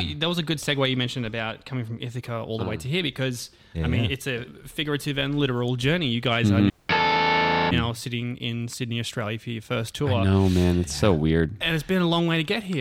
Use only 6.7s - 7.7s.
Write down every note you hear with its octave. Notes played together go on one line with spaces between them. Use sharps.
E2 A4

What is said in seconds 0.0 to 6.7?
You, that was a good segue you mentioned about coming from Ithaca all the way uh-huh. to here because, I mean, it's a figurative and literal journey. You guys are mm-hmm.